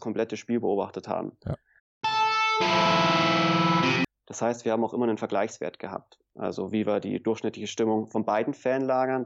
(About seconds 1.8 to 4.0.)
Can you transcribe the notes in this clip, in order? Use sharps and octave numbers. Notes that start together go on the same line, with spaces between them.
A4
F3 E4
C3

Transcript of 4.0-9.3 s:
Das heißt, wir haben auch immer einen Vergleichswert gehabt. Also wie war die durchschnittliche Stimmung von beiden Fanlagern?